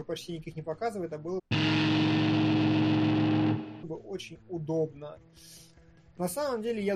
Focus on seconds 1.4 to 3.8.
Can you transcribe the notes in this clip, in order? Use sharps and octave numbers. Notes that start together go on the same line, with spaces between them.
A2 D#3